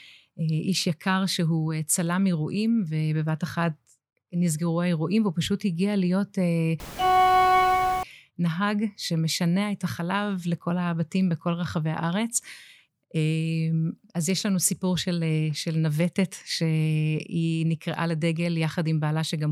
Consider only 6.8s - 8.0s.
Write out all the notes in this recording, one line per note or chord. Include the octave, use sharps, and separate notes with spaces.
F#4 F#5